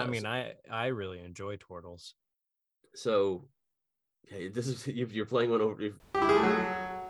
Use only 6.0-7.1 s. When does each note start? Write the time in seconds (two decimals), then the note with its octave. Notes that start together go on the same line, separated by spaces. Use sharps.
6.15 G4
6.22 E4
6.29 G#4
6.36 A3
6.43 F#3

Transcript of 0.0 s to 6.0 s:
I mean, I I really enjoy turtles. So, hey, this is you're playing one over. You've,